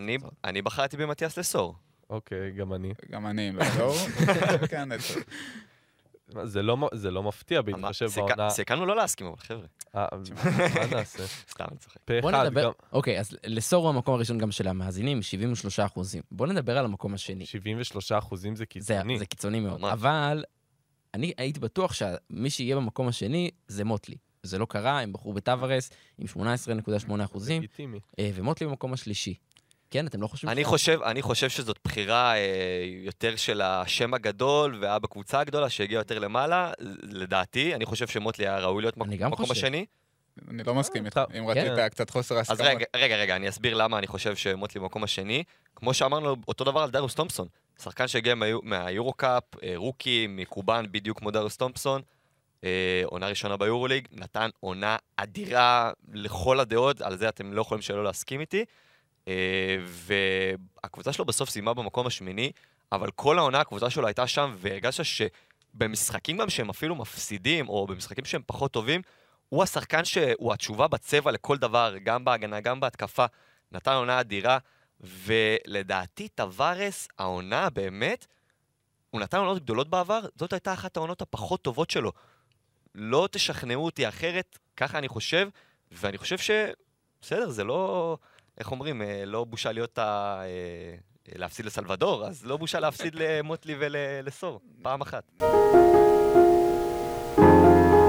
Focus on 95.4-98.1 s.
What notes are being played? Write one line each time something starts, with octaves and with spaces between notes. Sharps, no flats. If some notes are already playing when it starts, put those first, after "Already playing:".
Already playing: A#4 D#5
G#4
F4
G#4
F4
F2 D#3 G#4
F4
G#4